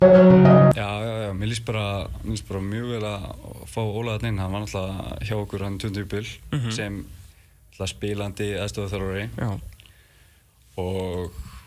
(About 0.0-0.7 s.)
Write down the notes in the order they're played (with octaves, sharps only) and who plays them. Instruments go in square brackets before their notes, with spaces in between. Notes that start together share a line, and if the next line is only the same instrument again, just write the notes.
[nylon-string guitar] F#3 [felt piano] C#5
[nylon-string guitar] C#3
[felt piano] D#5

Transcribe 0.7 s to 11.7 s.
Já, já, já, mér líst bara, mér líst bara mjög vel að fá Ólaðan inn, hann var náttúrulega hjá okkur hann 20 bil sem náttúrulega spilandi aðstofþjálfari já, og